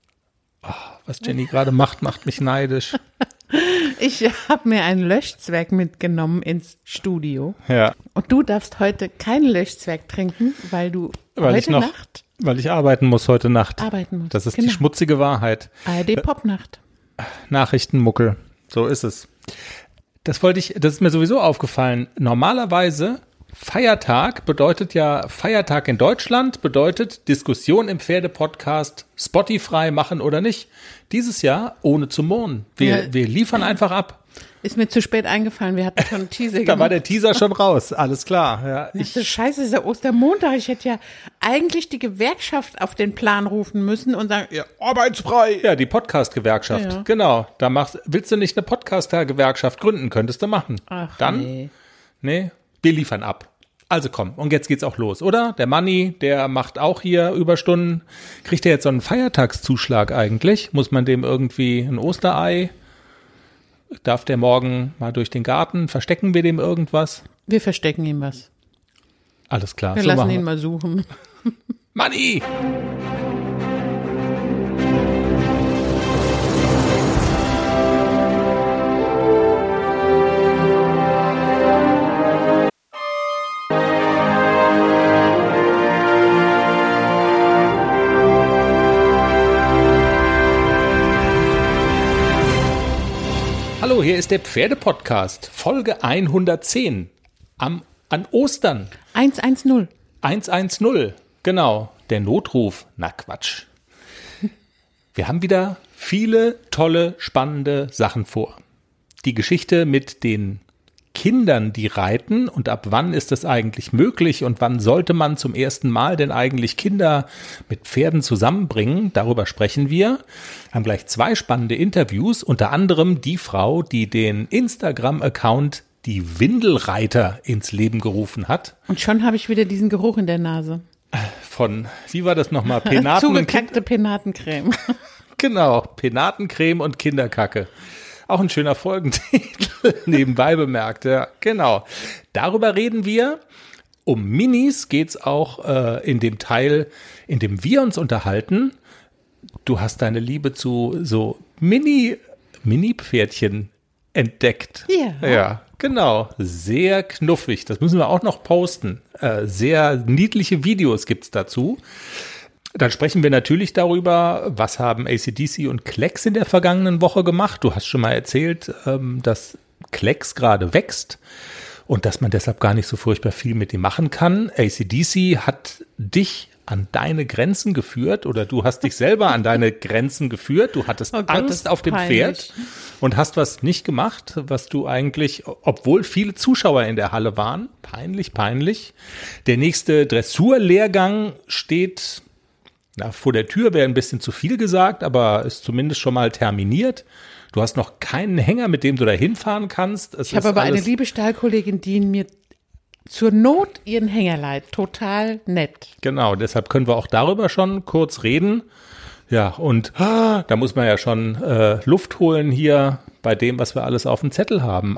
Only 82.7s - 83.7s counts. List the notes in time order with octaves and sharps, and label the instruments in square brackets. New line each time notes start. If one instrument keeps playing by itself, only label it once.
[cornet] D5 [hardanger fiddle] C6 [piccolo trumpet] D#6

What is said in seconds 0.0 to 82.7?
Ah, was Jenny gerade macht, macht mich neidisch. Ich habe mir einen Löschzwerg mitgenommen ins Studio. Ja, Und du darfst heute keinen Löschzwerg trinken, weil du weil heute noch, Nacht weil ich arbeiten muss heute Nacht. arbeiten musst. Das ist genau. die schmutzige Wahrheit. ARD Popnacht. Nachrichtenmuckel. So ist es. Das wollte ich, das ist mir sowieso aufgefallen. Normalerweise Feiertag bedeutet ja Feiertag in Deutschland bedeutet Diskussion im Pferdepodcast Spotify machen oder nicht. Dieses Jahr ohne zu murren. Wir, Ja. wir liefern einfach ab. Ist mir zu spät eingefallen, wir hatten schon einen Teaser Da war gemacht. der Teaser schon raus. Alles klar. Ja, Ich Scheiße, ist ja Ostermontag. Ich hätte ja eigentlich die Gewerkschaft auf den Plan rufen müssen und sagen, ja, arbeitsfrei. ja die Podcast-Gewerkschaft. Ja. Genau. Da machst, willst du nicht eine Podcast-Gewerkschaft gründen? Könntest du machen. Ach, Dann nee. Nee, wir liefern ab. Also komm, und jetzt geht's auch los, oder? Der Manni, der macht auch hier Überstunden. Kriegt er jetzt so einen Feiertagszuschlag eigentlich? Muss man dem irgendwie ein Osterei? Darf der morgen mal durch den Garten? Verstecken wir dem irgendwas? Wir verstecken ihm was. Alles klar. Wir so lassen ihn wir. mal suchen. Manni!